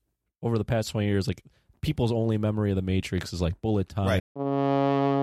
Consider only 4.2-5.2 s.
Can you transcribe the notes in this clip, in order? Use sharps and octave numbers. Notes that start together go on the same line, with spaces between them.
C#3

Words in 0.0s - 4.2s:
over the past twenty years. Like people's only memory of the Matrix is like bullet time Right.